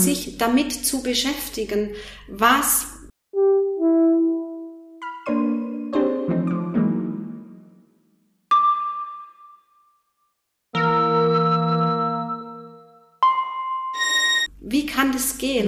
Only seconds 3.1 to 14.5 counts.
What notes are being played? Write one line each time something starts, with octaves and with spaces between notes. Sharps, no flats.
G4
E4
B5 F6
A#3 D4 B4 C#5 C6 D#7
C4 D4 G4 G#4 C5 C#5
E3 F3 A3 C4 D#4
F3 D6
E3 F#3 G#3 A#3 D#4
D6
E3 A#3 A#4 E6
C6
A#6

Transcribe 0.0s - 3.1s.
sich damit zu beschäftigen, was